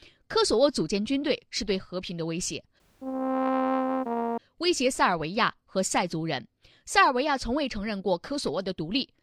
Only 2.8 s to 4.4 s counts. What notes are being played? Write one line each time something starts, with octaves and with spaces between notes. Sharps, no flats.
C4
A#3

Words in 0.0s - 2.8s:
：“科索沃组建军队是对和平的威胁，